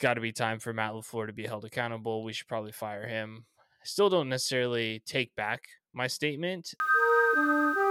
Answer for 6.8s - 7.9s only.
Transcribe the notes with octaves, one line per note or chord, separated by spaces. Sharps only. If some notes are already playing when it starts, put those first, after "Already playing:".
Already playing: D#6 G6
A#4
D4
G4